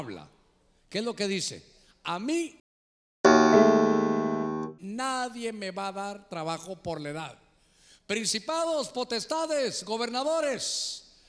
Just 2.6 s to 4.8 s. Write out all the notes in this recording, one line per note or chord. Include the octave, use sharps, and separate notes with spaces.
D#2 F#4 C#5 E5
G#3 A3 E5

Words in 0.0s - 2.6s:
habla. ¿Qué es lo que dice? A mí